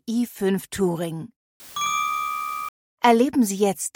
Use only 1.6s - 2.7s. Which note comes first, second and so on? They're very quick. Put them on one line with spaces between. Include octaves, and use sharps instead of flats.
D6 D7 D#6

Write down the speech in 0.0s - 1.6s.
i5 Touring.